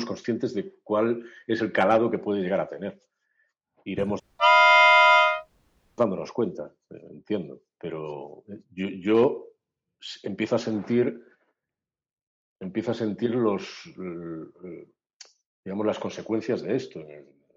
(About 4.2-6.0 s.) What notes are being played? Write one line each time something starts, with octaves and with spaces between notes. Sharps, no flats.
D#5 F5 B5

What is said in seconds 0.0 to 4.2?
conscientes de cuál es el calado que puede llegar a tener. Iremos